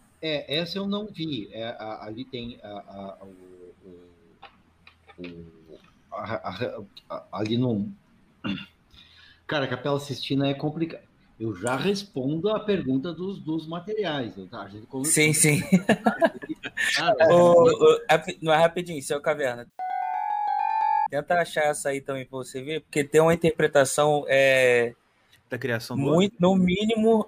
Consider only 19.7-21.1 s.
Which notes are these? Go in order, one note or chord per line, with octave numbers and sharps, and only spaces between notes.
F#5
G5
A5
G#5
G#5
G5
A5
A5
G#5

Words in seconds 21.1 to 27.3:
Tenta achar essa aí também pra você ver, porque tem uma interpretação é, Da criação do muito, no mínimo.